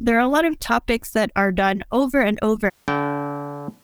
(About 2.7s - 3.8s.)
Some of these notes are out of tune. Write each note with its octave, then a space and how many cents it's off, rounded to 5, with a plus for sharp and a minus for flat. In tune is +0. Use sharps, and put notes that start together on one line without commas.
D3 -35 G5 -25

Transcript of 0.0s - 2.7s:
There are a lot of topics that are done over and over